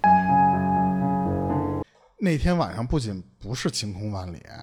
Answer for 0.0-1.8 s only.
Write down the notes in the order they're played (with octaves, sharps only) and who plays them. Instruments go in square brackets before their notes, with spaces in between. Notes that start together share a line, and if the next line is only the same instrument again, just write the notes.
[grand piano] F#2 [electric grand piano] G#5
[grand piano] C#3
F#2
F#2
C#3
F#1
D3